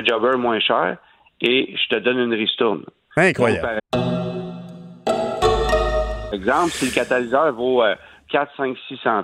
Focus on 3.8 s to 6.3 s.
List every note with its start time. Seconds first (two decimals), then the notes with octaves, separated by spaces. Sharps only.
3.93 B2 D#3 F3
5.07 A1 E5
5.42 G#1 F#4 A4 D5
5.69 D#5 A#5